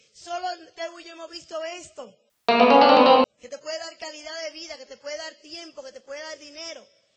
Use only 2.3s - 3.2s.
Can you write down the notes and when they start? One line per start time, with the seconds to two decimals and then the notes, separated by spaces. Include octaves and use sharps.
2.49 A#3
2.60 B3
2.70 C#4
2.81 D4
2.89 C4
2.97 B3
3.06 C4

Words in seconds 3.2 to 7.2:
que te puede dar calidad de vida, que te puede dar tiempo, que te puede dar dinero,